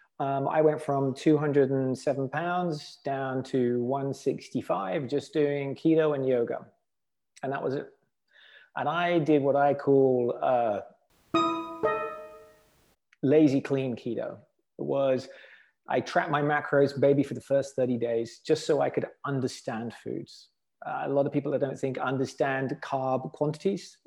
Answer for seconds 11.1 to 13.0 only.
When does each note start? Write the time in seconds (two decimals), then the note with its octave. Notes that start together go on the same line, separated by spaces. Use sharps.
11.34 E4 D#6
11.83 A4 D#5